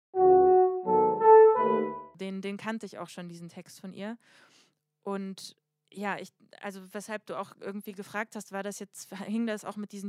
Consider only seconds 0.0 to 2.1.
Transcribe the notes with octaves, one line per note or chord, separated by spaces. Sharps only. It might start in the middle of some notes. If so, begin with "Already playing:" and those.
C#2 C#3 E3 F#4
G#2 D#3 F#3 B3 A4
A4
D#2 D#3 A3 B4